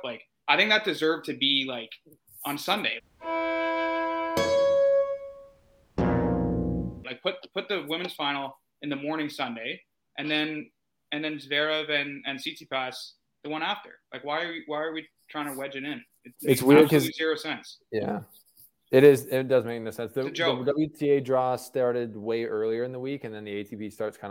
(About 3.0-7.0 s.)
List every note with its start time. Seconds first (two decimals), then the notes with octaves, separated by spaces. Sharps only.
3.23 E4 C5
4.37 C#5
5.98 B1 F2 A#2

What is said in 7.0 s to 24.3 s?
Like put put the women's final in the morning Sunday, and then and then Zverev and and Tsitsipas the one after. Like why are we why are we trying to wedge it in? It It's weird 'cause- absolutely zero sense. Yeah. It is. It does make no sense. The, It's a joke. the WTA draw started way earlier in the week, and then the ATP starts kind